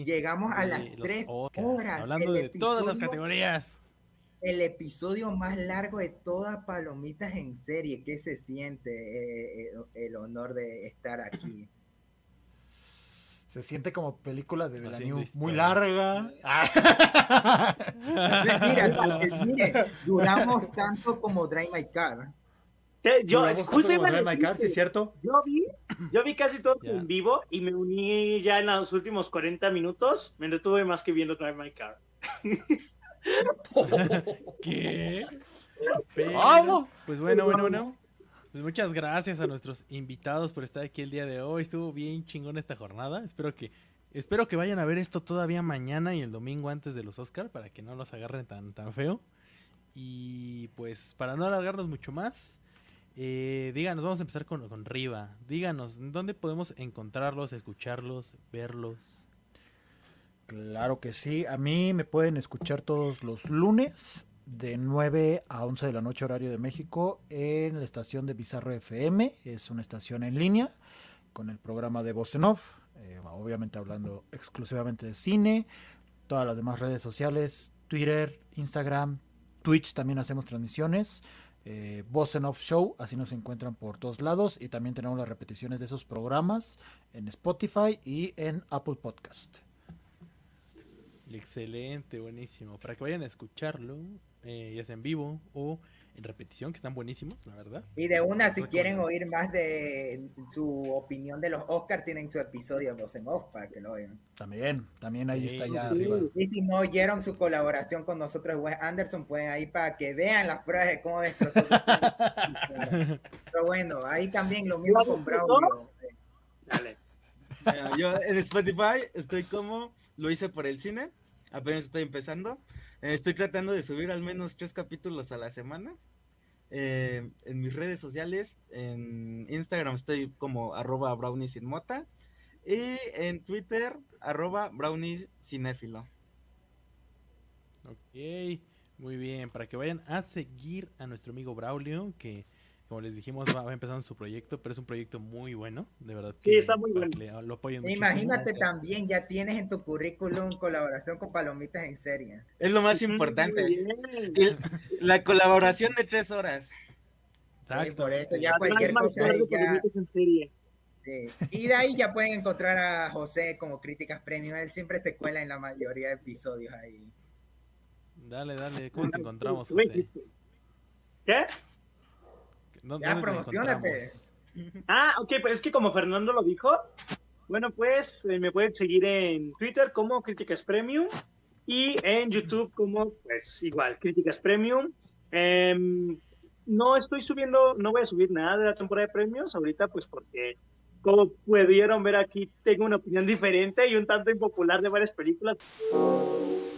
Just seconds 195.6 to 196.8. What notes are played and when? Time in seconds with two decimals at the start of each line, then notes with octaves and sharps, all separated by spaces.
195.80 A4
195.91 D3 F#3 C4 D#4 F#4 A#4
196.04 C5
196.16 A#4
196.29 A#4
196.38 D4
196.48 F#4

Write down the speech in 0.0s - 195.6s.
Llegamos a las tres horas. Hablando de todas las categorías. El episodio más largo de todas Palomitas en serie. ¿Qué se siente eh, eh, el honor de estar aquí? Se siente como película de New muy larga. mira, mire, duramos tanto como Drive My Car. Yo, justo como Drive My Car, ¿sí es cierto? Yo vi, yo vi casi todo en vivo y me uní ya en los últimos 40 minutos. Me detuve más que viendo Drive My Car. ¿Qué? ¿Cómo? Pues bueno, bueno, bueno. Pues muchas gracias a nuestros invitados por estar aquí el día de hoy. Estuvo bien chingón esta jornada. Espero que espero que vayan a ver esto todavía mañana y el domingo antes de los Oscar para que no los agarren tan tan feo. Y pues para no alargarnos mucho más, eh, díganos, vamos a empezar con, con Riva. Díganos, ¿dónde podemos encontrarlos, escucharlos, verlos? Claro que sí. A mí me pueden escuchar todos los lunes de 9 a 11 de la noche horario de México en la estación de Bizarro FM. Es una estación en línea con el programa de Voz eh, obviamente hablando exclusivamente de cine. Todas las demás redes sociales, Twitter, Instagram, Twitch también hacemos transmisiones. Eh, Show, así nos encuentran por todos lados. Y también tenemos las repeticiones de esos programas en Spotify y en Apple Podcast. Excelente, buenísimo. Para que vayan a escucharlo, eh, ya sea en vivo o en repetición, que están buenísimos, la verdad. Y de una, si quieren oír más de su opinión de los Oscars, tienen su episodio de Voz en Off para que lo oigan. También, también ahí está ya arriba. Y si no oyeron su colaboración con nosotros, Wes Anderson, pueden ahí para que vean las pruebas de cómo destrozó. Pero bueno, ahí también lo mismo con Braulio. Dale. yo en Spotify estoy como lo hice por el cine apenas estoy empezando. Eh, estoy tratando de subir al menos tres capítulos a la semana. Eh, en mis redes sociales, en Instagram estoy como arroba brownie sin mota y en Twitter arroba brownie cinéfilo. Ok, muy bien, para que vayan a seguir a nuestro amigo Braulio, que como les dijimos, va, empezando su proyecto, pero es un proyecto muy bueno, de verdad. Sí, está muy bueno. lo Imagínate también, ya tienes en tu currículum colaboración con Palomitas en serie. Es lo más importante. la colaboración de tres horas. Exacto. por eso ya cualquier cosa ya... Sí. Y de ahí ya pueden encontrar a José como críticas premium. Él siempre se cuela en la mayoría de episodios ahí. Dale, dale. ¿Cómo te encontramos, José? ¿Qué? Ya, promocionate. Ah, ok, pues es que como Fernando lo dijo, bueno, pues eh, me pueden seguir en Twitter como Críticas Premium y en YouTube como, pues igual, Críticas Premium. Em, no estoy subiendo, no voy a subir nada de la temporada de premios ahorita, pues porque como pudieron ver aquí, tengo una opinión diferente y un tanto impopular de varias películas,